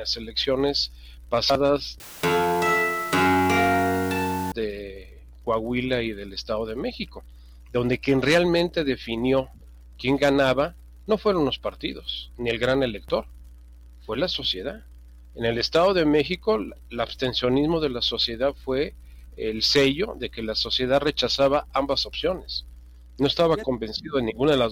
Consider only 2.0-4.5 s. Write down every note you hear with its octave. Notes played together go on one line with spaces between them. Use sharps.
F2
E5
F#2
A#3
A5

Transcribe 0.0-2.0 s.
las elecciones pasadas